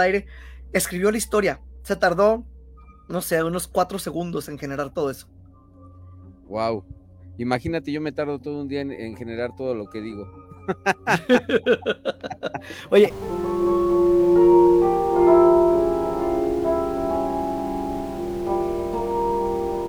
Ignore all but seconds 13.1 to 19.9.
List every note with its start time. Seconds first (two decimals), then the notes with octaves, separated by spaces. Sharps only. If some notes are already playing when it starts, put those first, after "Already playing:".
Already playing: G2
13.22 A4
13.29 F3
13.44 C#5
13.59 F3
13.67 C#5
13.89 F3 C#5
14.20 F3
14.36 A#4
14.51 A#2
14.81 A#2 G4
15.12 F3 F4
15.26 E4
15.42 F3
15.72 C#3
16.03 E3
16.19 F4
16.33 C#3
16.64 G3 E4
16.95 C#3
17.10 C#4
17.26 E3
17.56 G3
17.86 G3
18.17 A#2
18.46 A#2 G3
18.77 G3
18.93 A#3
19.07 G3
19.38 G3
19.69 G3